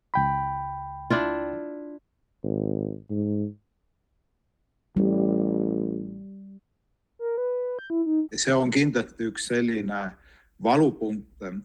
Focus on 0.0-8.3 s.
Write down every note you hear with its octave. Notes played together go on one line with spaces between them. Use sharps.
C#2 G5 B5
D4 E4 F4
G#1
G#2
A1 G3
A#4
B4
G6
E4
D#4